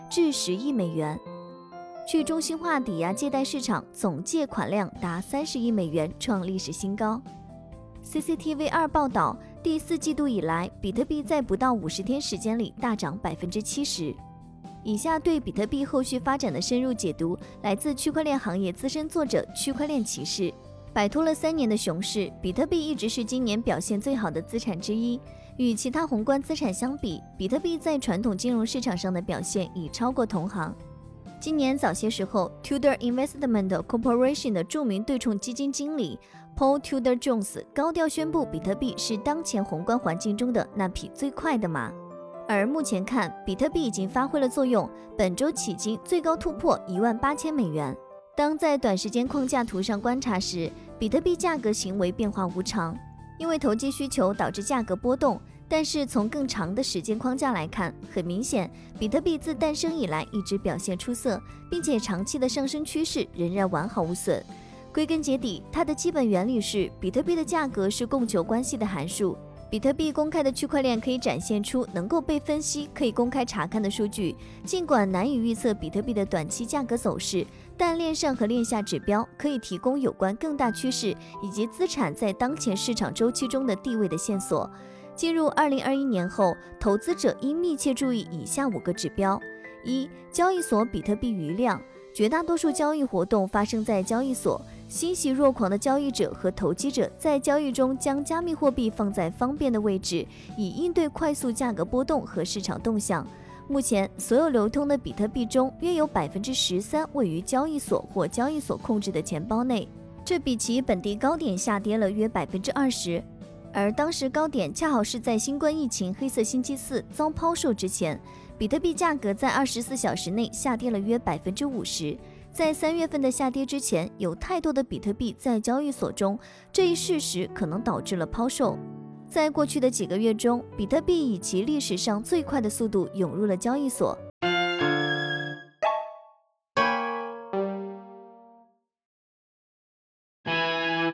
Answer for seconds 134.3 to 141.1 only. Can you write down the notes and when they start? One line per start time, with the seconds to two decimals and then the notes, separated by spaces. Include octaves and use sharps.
134.42 F3 F5
134.81 D3 F4 A#4 G#6
135.83 D#5 E5 G#5 A5 C#6
136.77 A#3 C#5 G5 G#5 B5
137.53 G3
140.47 E3 G#5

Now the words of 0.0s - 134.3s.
至十亿美元。去中心化抵押借贷市场总借款量达三十亿美元，创历史新高。CCTV 二报道，第四季度以来，比特币在不到五十天时间里大涨百分之七十。以下对比特币后续发展的深入解读，来自区块链行业资深作者区块链骑士。摆脱了三年的熊市，比特币一直是今年表现最好的资产之一。与其他宏观资产相比，比特币在传统金融市场上的表现已超过同行。今年早些时候，Tudor Investment Corporation 的著名对冲基金经理 Paul Tudor Jones 高调宣布，比特币是当前宏观环境中的那匹最快的马。而目前看，比特币已经发挥了作用，本周迄今最高突破一万八千美元。当在短时间框架图上观察时，比特币价格行为变化无常，因为投机需求导致价格波动。但是从更长的时间框架来看，很明显，比特币自诞生以来一直表现出色，并且长期的上升趋势仍然完好无损。归根结底，它的基本原理是，比特币的价格是供求关系的函数。比特币公开的区块链可以展现出能够被分析、可以公开查看的数据。尽管难以预测比特币的短期价格走势，但链上和链下指标可以提供有关更大趋势以及资产在当前市场周期中的地位的线索。进入二零二一年后，投资者应密切注意以下五个指标：一、交易所比特币余量，绝大多数交易活动发生在交易所。欣喜若狂的交易者和投机者在交易中将加密货币放在方便的位置，以应对快速价格波动和市场动向。目前，所有流通的比特币中，约有百分之十三位于交易所或交易所控制的钱包内，这比其本地高点下跌了约百分之二十。而当时高点恰好是在新冠疫情黑色星期四遭抛售之前，比特币价格在二十四小时内下跌了约百分之五十。在三月份的下跌之前，有太多的比特币在交易所中，这一事实可能导致了抛售。在过去的几个月中，比特币以其历史上最快的速度涌入了交易所。